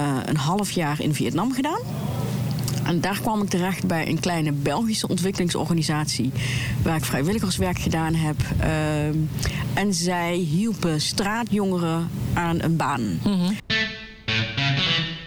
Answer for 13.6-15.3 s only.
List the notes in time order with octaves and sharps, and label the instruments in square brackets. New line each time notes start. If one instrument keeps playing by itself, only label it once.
[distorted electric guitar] A3
A2
C#3
F#3
E3